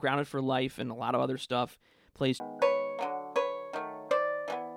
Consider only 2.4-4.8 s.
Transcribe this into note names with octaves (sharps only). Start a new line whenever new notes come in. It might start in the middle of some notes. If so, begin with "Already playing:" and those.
Already playing: D#3 G#3 B3
B4 C#5
D3 F#3 A#3
B4 C#5
D#3 F#3 A3
C5 D5
E3 G#3 B3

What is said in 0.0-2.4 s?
Grounded for Life and a lot of other stuff plays